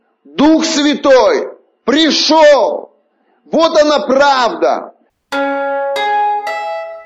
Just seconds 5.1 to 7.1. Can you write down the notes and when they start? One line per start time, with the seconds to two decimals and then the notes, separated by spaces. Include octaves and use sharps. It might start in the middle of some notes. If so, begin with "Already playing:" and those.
5.32 C#4
5.96 G#4
6.47 E5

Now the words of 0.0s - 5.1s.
Дух Святой пришел. Вот она правда.